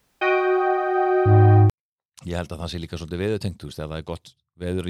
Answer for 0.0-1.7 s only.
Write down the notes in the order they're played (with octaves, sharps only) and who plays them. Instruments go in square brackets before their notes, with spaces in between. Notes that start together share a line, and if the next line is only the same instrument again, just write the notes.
[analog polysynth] F#4 D#5 G5
[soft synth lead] G#2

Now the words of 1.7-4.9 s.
Ég held að það sé líka svolítið veðutengt þú veist, ef það er gott veður